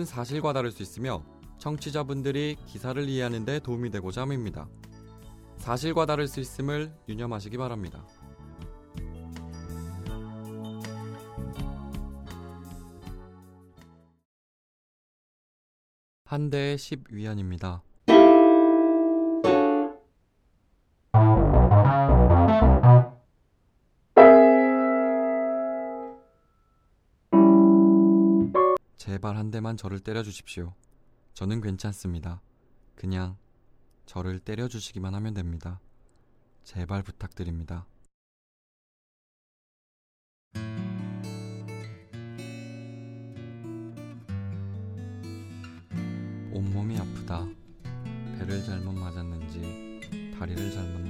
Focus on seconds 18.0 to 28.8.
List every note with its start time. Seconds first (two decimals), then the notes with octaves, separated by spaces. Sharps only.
18.08 D#4 E4 G4 A4 E5 F5
19.44 D4 F4 F#4 G#4 A4 C#5
21.14 A2
21.36 G1
21.53 B1
21.71 G#2
21.85 C#3
22.09 B1
22.30 F2
22.48 A3
22.62 C2
22.83 B2
24.16 C4 G#4 A#4 C5 E5
27.33 F3 G3 C#4 E4
28.54 F#4 C#5 D5 C6 C#6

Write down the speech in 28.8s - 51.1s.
제발 한 대만 저를 때려주십시오. 저는 괜찮습니다. 그냥 저를 때려주시기만 하면 됩니다. 제발 부탁드립니다. 온몸이 아프다. 배를 잘못 맞았는지, 다리를 잘못